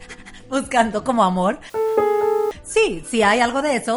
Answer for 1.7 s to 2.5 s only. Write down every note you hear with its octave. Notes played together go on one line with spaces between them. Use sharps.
A4
G#4
A4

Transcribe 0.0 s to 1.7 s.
Buscando como amor.